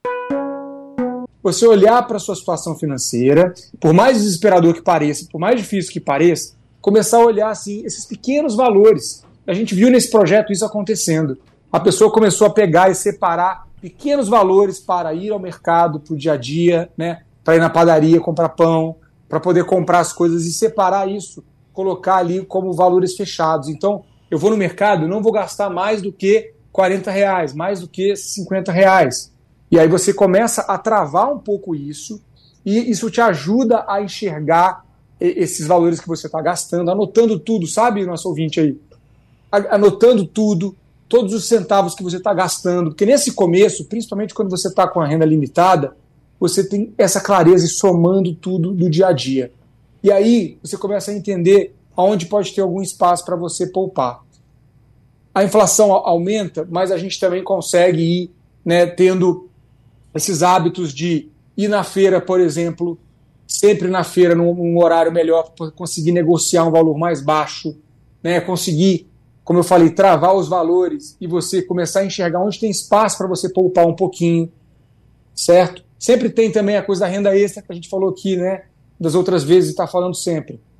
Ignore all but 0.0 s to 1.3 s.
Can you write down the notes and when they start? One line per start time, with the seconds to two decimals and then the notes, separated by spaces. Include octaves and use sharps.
0.05 B4
0.30 C#4
0.98 B3